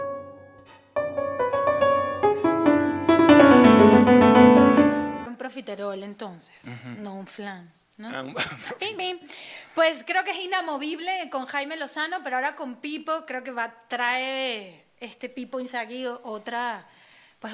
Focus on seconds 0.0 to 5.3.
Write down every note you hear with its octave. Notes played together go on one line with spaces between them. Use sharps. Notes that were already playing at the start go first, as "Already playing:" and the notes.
Already playing: C#5
D5
C#5
B4
C#5
D5
C#5
G#4
E4
D4
E4
E4
D4
C#4
B3
A3
G#3
B3
B3
A3
B3
C#4
D4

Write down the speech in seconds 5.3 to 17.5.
un profiterol entonces, no un flan. ¿no? Ah. Pues creo que es inamovible con Jaime Lozano, pero ahora con Pipo creo que va a traer este Pipo Inzaghi otra, pues